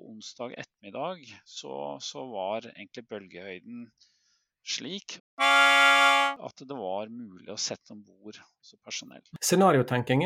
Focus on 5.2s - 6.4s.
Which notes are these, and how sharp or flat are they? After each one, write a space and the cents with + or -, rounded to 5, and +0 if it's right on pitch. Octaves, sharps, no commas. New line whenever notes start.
C#4 +5 F5 +0 D6 +0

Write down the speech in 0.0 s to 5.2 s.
onsdag ettermiddag så, så var egentlig bølgehøyden slik